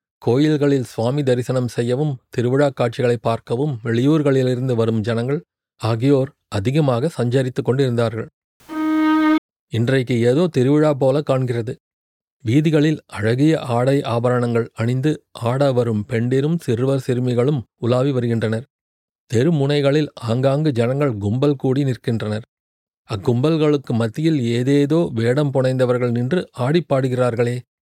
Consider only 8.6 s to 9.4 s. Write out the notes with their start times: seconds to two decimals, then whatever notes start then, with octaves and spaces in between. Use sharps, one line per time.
8.73 D#4